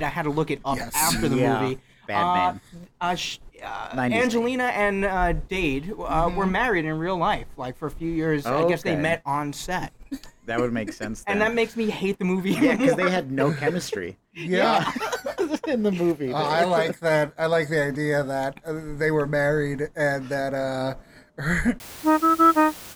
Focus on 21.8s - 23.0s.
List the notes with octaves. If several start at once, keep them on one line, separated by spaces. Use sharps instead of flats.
D#4
E4
E4
D#4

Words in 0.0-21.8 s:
I had to look it up Yes. after the Yeah. movie. Bad uh, name. Uh, sh- uh, 90s. Angelina and uh, Dade uh, were married in real life, like for a few years. I guess they met on set, That would make sense. and that makes me hate the movie. yeah, because they had no chemistry Yeah. in the movie. Uh, I like that. I like the idea that uh, they were married and that uh,